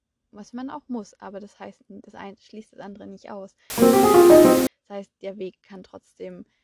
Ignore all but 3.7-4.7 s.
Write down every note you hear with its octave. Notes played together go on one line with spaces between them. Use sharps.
A#3
C4
G4
G#4
F4
D#4
C4